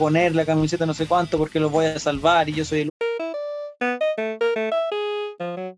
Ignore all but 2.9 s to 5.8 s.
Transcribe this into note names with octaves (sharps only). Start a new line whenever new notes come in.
A#4
E4
D5
B3
D#5
A3
A#4
A3
E5
G#4
F3
F#3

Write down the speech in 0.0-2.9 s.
poner la camiseta no sé cuánto porque los voy a salvar y yo soy el